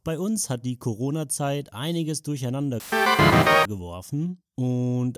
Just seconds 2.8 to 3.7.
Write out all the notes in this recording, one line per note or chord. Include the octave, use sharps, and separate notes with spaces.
A3 G4
C5 F#5 B5 D6
D2 G#2 E3 F3 B5 C6
F#2 B2 D#3 E3 G3
A#4 C#5 D#5 G5